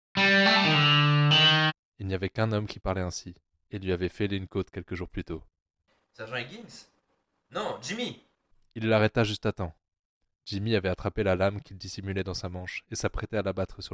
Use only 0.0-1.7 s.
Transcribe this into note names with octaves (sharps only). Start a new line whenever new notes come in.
G3
A3
G3
D#3
D3
D#3